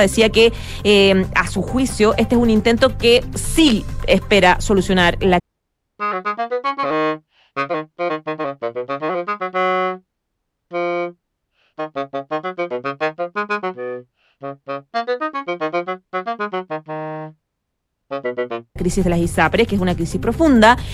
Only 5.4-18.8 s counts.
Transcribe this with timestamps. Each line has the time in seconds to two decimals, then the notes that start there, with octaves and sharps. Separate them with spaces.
6.01 G#3
6.12 F#3
6.25 G#3
6.38 A#3
6.51 B3
6.65 C#4
6.78 C#4
6.84 C#3
6.91 D#3
7.57 C#3
7.70 F3
7.74 D#3
7.99 F3
8.09 D#3
8.27 D#3
8.39 D#3
8.45 C#3
8.62 A#2
8.75 B2
8.89 C#3
9.01 D#3
9.09 F#3
9.15 F3
9.28 G#3
9.41 F#3
9.54 F#3
10.73 F3
11.79 D#3
11.96 C#3
12.14 C#3
12.31 D#3
12.44 F#3
12.58 F3
12.71 B2
12.85 C#3
13.01 D#3
13.19 F3
13.37 G#3
13.50 G#3
13.63 F#3
13.76 B2
14.42 C#3
14.68 C#3
14.95 A#3
15.08 B3
15.21 D#4
15.34 C#4
15.47 F3
15.61 D#3
15.74 F3
15.87 F#3
16.14 F#3
16.27 A#3
16.40 G#3
16.53 F#3
16.70 D#3
16.88 D#3
18.11 C#3
18.24 B2
18.37 B2
18.51 A#2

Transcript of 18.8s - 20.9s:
crisis de las ISAPRES, que es una crisis profunda,